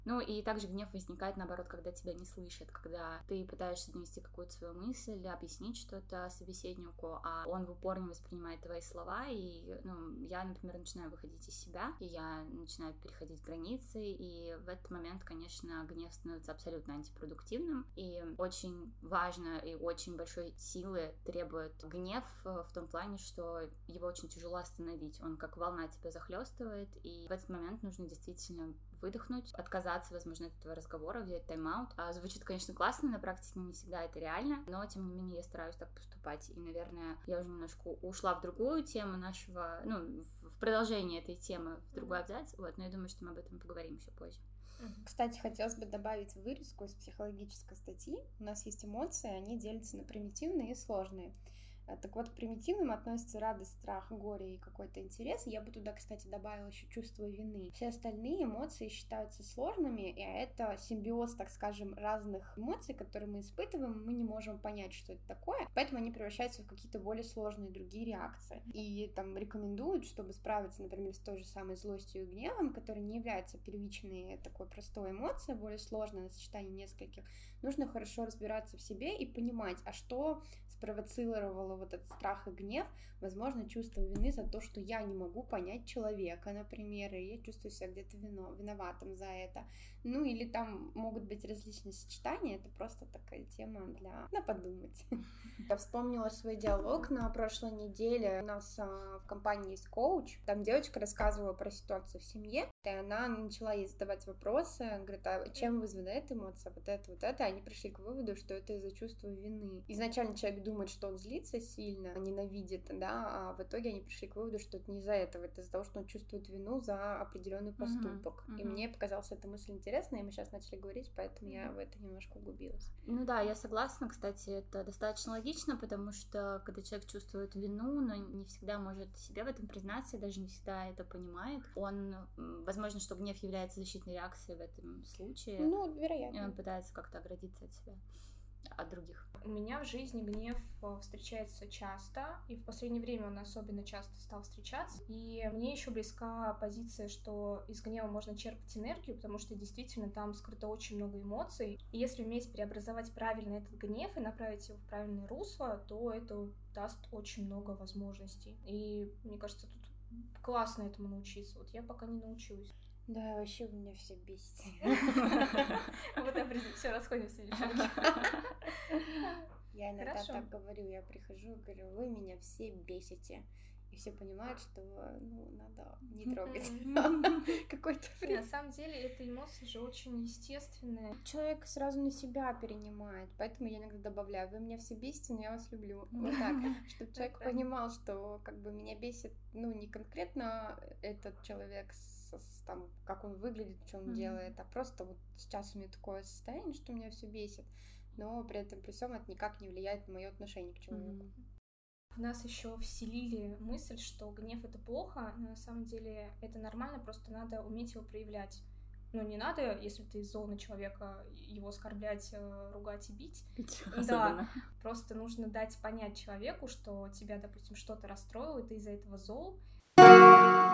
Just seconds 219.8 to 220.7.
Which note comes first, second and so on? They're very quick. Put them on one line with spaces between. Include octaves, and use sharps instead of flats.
F#4 A#3 F#3